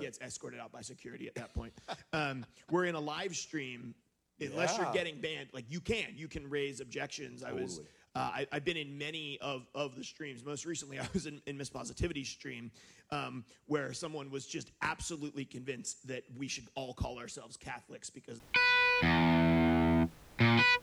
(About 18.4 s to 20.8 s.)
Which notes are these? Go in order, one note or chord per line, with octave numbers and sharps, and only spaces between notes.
B4
E2
A#2
B4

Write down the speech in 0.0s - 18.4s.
gets escorted out by security at that point. um, we're in a live stream. Unless you're getting banned, like you can, you can raise objections. Totally. I was uh, I, have been in many of, of the streams. Most recently, I was in, in Miss Positivity's stream um, where someone was just absolutely convinced that we should all call ourselves Catholics because